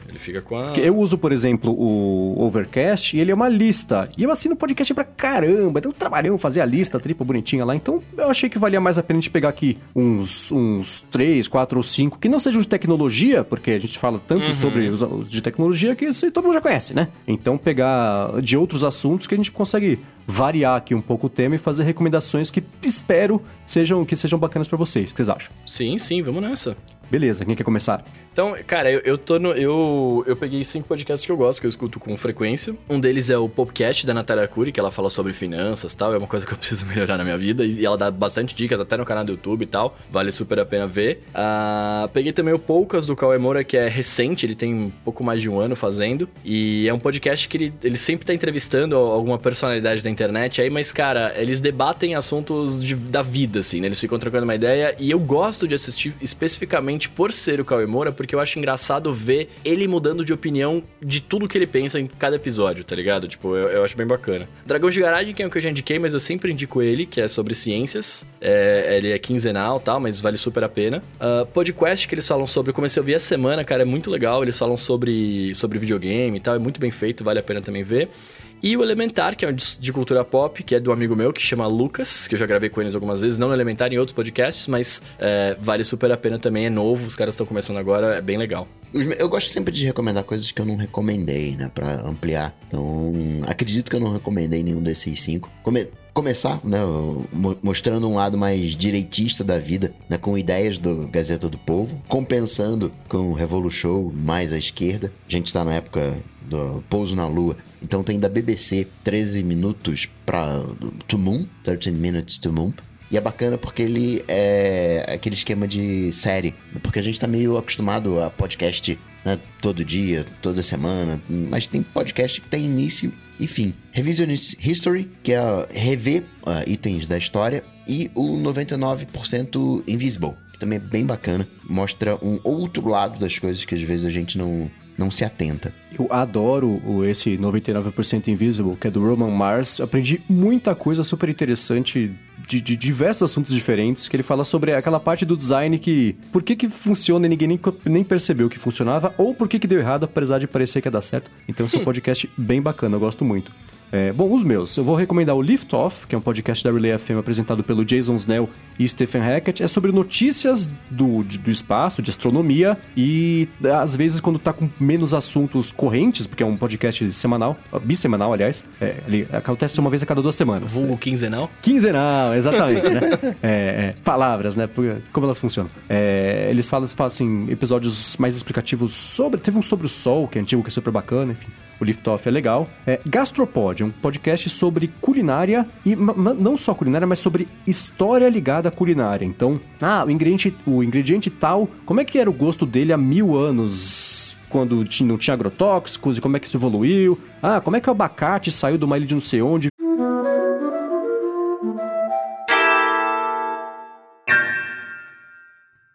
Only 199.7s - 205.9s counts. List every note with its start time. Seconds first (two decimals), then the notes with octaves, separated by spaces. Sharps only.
199.80 E4
199.97 B3
200.24 C#5
200.40 F#4
200.59 D4
200.71 E5
200.89 F4
201.03 A#4
201.21 F4
201.62 A3
201.77 E5
202.09 G5
202.48 A#3 E4 G4 A4
204.27 F6 G6 A6 A#6 D7 E7